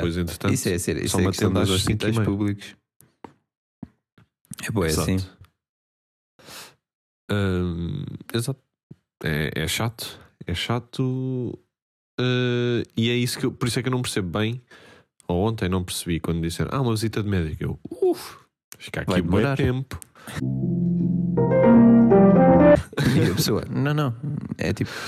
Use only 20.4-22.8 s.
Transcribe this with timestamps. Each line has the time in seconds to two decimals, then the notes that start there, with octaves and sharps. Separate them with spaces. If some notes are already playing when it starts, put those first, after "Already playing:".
Already playing: C2 C3
20.62 F3
21.00 C2
21.37 C3 A#4
21.51 C5
21.63 A#3 A#4
21.73 C2
22.10 F3 G3 G4
22.35 C4 C5
22.48 E2
22.60 D4 D5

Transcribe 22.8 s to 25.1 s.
E a pessoa, não, não. É tipo,